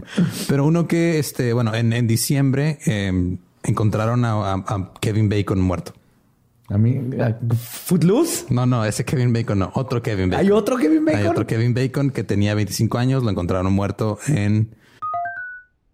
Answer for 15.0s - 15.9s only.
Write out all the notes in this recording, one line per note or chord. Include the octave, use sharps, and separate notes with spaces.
D#6
F5
G6
F#6